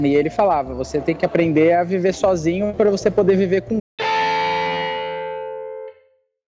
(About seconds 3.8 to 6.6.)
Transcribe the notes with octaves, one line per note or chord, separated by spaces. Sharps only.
A4 C5 G#5 A5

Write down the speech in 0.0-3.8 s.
E ele falava, você tem que aprender a viver sozinho para você poder viver com